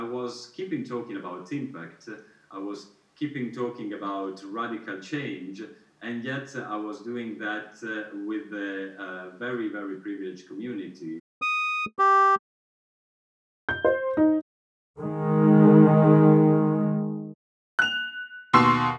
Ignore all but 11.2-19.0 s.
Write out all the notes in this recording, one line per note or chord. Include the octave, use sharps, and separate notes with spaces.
D#6
G4
G6
C5
D#4
D#3 G#3
F#6 F7
D#2 B2 C6 C#6 E6 C7